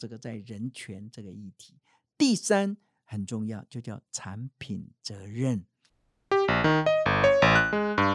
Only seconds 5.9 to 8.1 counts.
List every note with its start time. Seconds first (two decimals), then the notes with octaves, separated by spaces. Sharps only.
6.31 G4
6.48 A#1
6.64 D#3
6.86 D#5
7.06 G1
7.24 C#5
7.42 A1
7.55 F#6
7.73 G#3
7.98 G2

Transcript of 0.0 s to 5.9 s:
这个在人权这个议题，第三很重要，就叫产品责任。